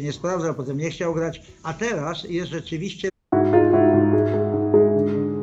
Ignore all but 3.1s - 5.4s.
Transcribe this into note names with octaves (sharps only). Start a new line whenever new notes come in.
G#2 E4 F#4
G#3 D#4 F4
G#2 E4 F#4
G#2
G#3
G#3
G#2
G#3
D3
D3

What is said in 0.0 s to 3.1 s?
nie sprawdzał, potem nie chciał grać, a teraz jest rzeczywiście